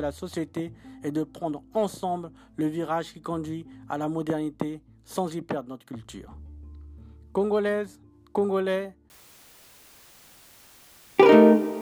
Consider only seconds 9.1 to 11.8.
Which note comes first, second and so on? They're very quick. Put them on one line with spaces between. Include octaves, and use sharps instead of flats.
G4 B4 A#4 D#4 A3